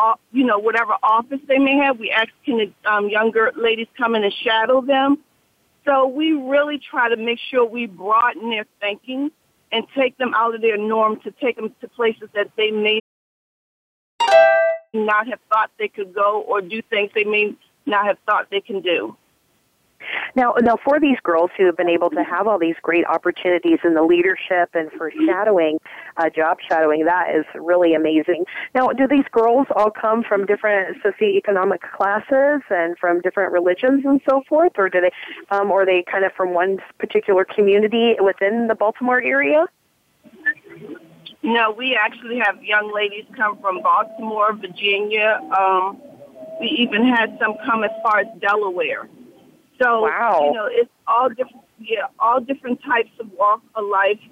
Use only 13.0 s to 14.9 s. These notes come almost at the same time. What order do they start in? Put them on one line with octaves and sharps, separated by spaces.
A#5 D6 G5 E5